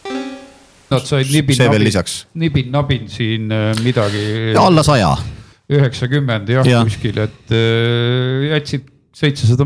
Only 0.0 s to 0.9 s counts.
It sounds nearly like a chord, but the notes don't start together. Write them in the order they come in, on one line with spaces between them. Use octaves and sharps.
G4 C4 C#4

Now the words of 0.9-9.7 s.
nad said nibin-nabin, nibin-nabin siin äh, midagi. alla saja. üheksakümmend jah ja. kuskil, et äh, jätsid seitsesada